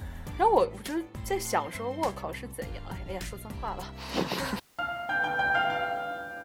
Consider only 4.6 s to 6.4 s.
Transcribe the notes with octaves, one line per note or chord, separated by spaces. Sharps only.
F5 F6
G5 G6
G5 G6
G5 G6
F5 F6
F5 F6